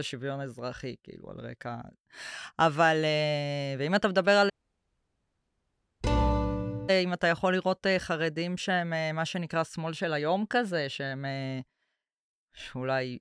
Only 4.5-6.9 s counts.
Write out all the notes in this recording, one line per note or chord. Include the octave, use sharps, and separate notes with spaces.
B1 A2 D4 B4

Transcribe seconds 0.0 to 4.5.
בשוויון אזרחי, כאילו, על רקע... אבל, אה, ואם אתה מדבר על,